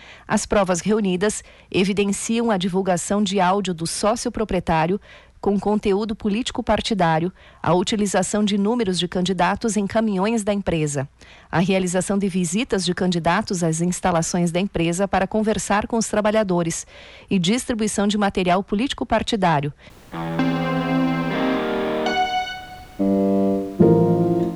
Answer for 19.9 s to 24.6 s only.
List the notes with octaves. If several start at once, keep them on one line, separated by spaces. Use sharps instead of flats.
E2
C4
G3 A#3 D#4
F#5
G2
A1 F3 A#4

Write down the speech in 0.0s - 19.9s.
As provas reunidas evidenciam a divulgação de áudio do sócio proprietário com conteúdo político partidário, a utilização de números de candidatos em caminhões da empresa, a realização de visitas de candidatos às instalações da empresa para conversar com os trabalhadores e distribuição de material político partidário,